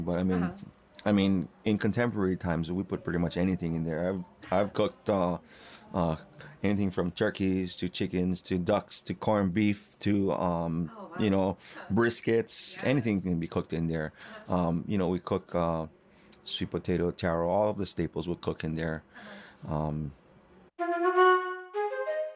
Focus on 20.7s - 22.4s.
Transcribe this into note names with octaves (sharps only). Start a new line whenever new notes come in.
F4
F4
F#4
F#4
G#4
C5
D#5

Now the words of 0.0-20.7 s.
But I mean, Uh-huh. I mean, in contemporary times, we put pretty much anything in there. I've I've cooked uh, uh, anything from turkeys to chickens to ducks to corned beef to um, you know briskets. Anything can be cooked in there. Um, you know, we cook uh, sweet potato, taro, all of the staples we cook in there. Um,